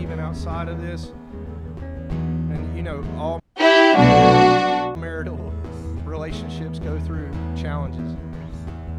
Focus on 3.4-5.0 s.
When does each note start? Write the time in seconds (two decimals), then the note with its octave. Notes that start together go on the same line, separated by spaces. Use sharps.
3.61 E4 G4
3.97 C2 B2 F#3 A3 D4 F#4